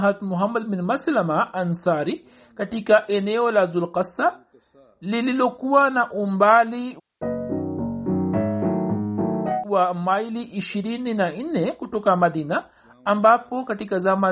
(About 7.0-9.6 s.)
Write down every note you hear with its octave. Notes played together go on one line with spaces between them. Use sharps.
F#1 B4 D#5
F#2 D#3 F#3
F#1
F#2 D#3 F#3
G#2 C#5 E5
D#3 F#3 A3 E4
G#2
D#3 F#3 A3 E4
D#5 F#5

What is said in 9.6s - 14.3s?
wa maili ishirini na nne kutoka madina ambapo katika zama